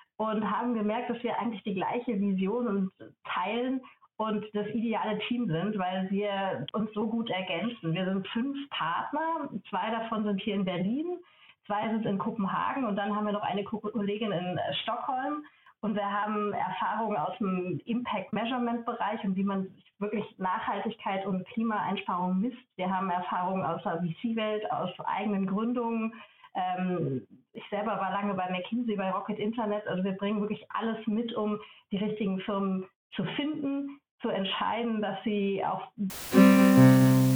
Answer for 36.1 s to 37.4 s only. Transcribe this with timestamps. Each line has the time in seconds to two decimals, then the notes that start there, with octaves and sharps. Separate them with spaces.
36.33 G3 C4
36.76 C3